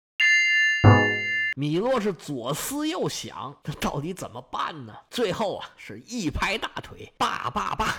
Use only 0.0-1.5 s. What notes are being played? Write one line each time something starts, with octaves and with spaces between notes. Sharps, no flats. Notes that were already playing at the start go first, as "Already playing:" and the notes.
A6 C7 F7
G#2 B2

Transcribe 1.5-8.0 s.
米洛是左思右想，这到底怎么办呢？最后啊，是一拍大腿，罢罢罢！